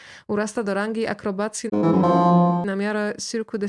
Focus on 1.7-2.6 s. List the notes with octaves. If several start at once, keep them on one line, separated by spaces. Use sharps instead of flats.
G#2
E3
F#2
F3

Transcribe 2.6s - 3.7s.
na miarę Cirque du